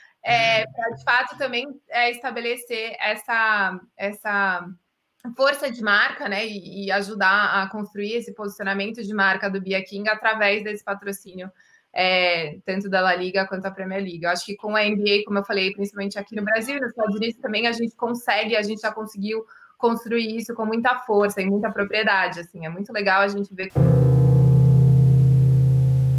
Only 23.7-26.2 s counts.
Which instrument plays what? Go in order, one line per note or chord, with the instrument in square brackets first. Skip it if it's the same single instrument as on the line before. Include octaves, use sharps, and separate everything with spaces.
[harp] D#2 C3 E3